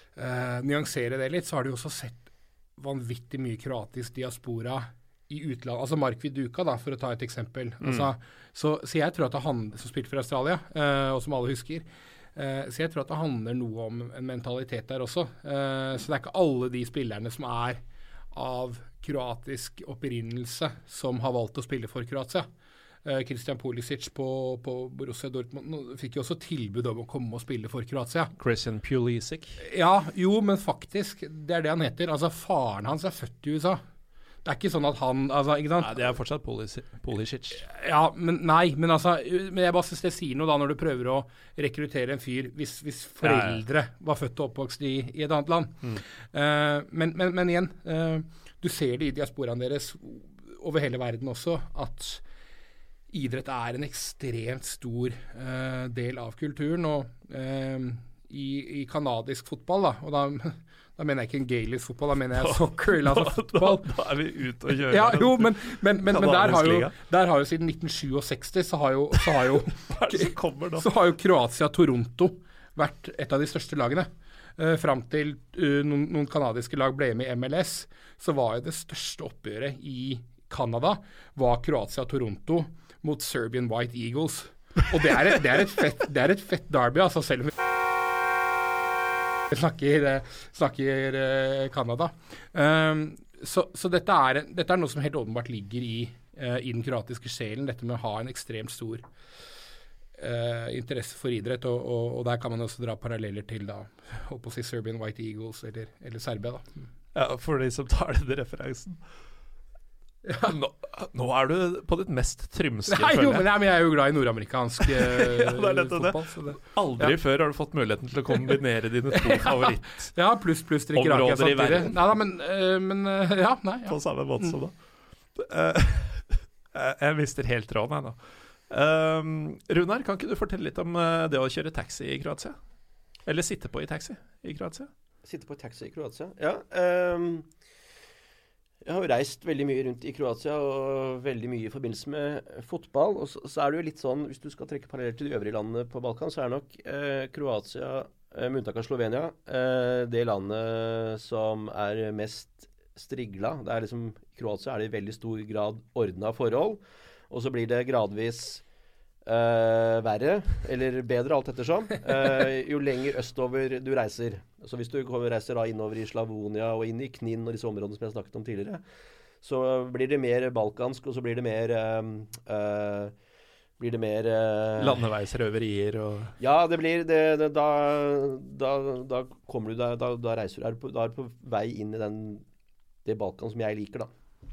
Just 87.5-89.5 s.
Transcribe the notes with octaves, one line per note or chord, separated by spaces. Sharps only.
F#4 A#4 C5 G5